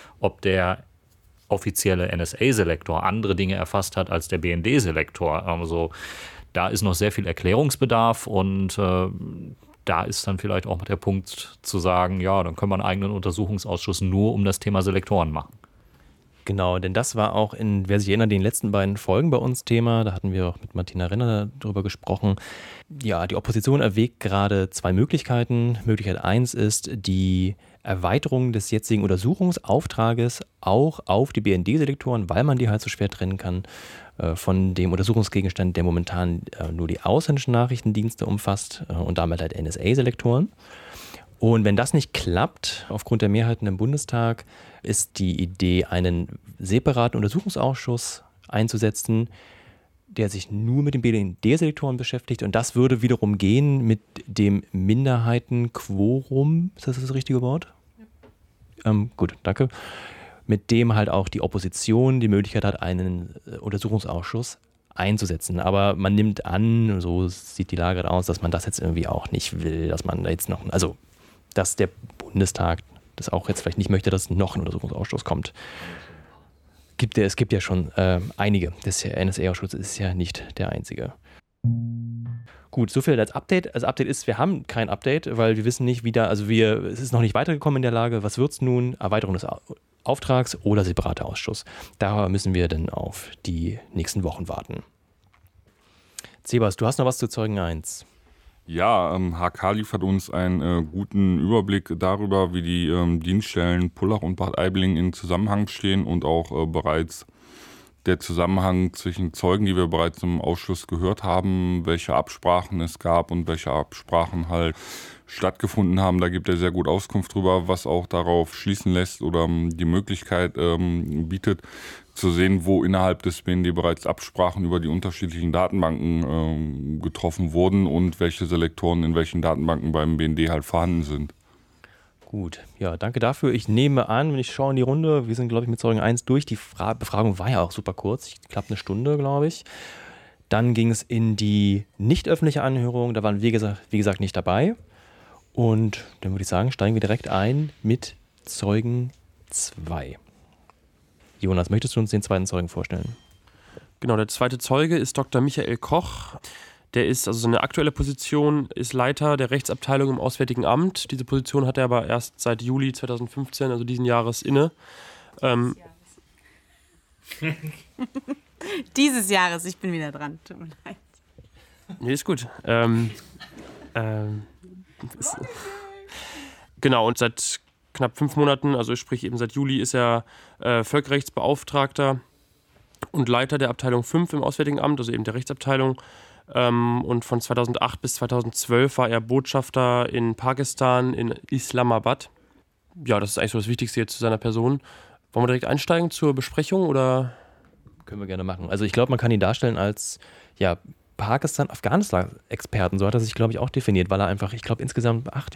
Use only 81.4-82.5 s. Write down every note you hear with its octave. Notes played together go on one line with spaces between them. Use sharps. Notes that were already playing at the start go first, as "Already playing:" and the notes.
A#2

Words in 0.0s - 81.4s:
ob der offizielle NSA-Selektor andere Dinge erfasst hat als der BND-Selektor. Also da ist noch sehr viel Erklärungsbedarf und äh, da ist dann vielleicht auch der Punkt zu sagen, ja, dann können wir einen eigenen Untersuchungsausschuss nur um das Thema Selektoren machen. Genau, denn das war auch in, wer sich erinnert, den letzten beiden Folgen bei uns Thema. Da hatten wir auch mit Martina Renner darüber gesprochen. Ja, die Opposition erwägt gerade zwei Möglichkeiten. Möglichkeit eins ist die Erweiterung des jetzigen Untersuchungsauftrages auch auf die BND-Selektoren, weil man die halt so schwer trennen kann äh, von dem Untersuchungsgegenstand, der momentan äh, nur die ausländischen Nachrichtendienste umfasst äh, und damit halt NSA-Selektoren. Und wenn das nicht klappt, aufgrund der Mehrheiten im Bundestag, ist die Idee, einen separaten Untersuchungsausschuss einzusetzen, der sich nur mit den BND-Selektoren beschäftigt. Und das würde wiederum gehen mit dem Minderheitenquorum. Ist das das richtige Wort? Ähm, gut, danke. Mit dem halt auch die Opposition die Möglichkeit hat, einen äh, Untersuchungsausschuss einzusetzen. Aber man nimmt an, so sieht die Lage aus, dass man das jetzt irgendwie auch nicht will, dass man da jetzt noch, also dass der Bundestag das auch jetzt vielleicht nicht möchte, dass noch ein Untersuchungsausschuss kommt. Gibt, es gibt ja schon äh, einige. Der NSA-Ausschuss ist ja nicht der einzige.